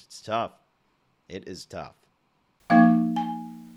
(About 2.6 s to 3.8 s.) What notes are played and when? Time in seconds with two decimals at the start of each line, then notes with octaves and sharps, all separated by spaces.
2.70 F3 A#3 D#4 F5
3.16 G#5